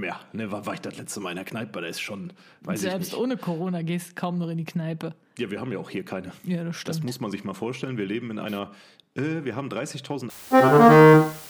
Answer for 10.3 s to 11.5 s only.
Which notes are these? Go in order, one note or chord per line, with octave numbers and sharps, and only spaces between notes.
C4
C3
D3
A#3
D#3